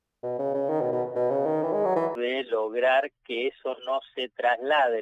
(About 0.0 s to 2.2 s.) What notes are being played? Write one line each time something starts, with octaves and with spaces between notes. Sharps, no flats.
B2
C#3
C#3
D#3
B2
B2
B2
C#3
D#3
E3
G#3
F#3
E3